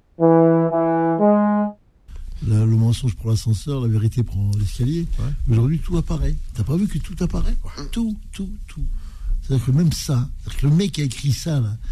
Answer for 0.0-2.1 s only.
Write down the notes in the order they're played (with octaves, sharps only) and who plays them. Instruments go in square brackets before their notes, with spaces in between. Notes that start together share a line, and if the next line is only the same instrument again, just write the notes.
[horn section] E3
E3
G#3